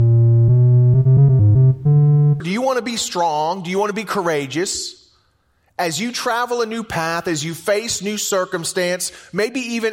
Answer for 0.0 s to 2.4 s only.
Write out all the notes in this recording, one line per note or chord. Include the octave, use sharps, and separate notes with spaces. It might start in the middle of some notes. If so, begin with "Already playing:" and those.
Already playing: A#2
B2
C3
C3
C#3
C3
G#2
C3
D3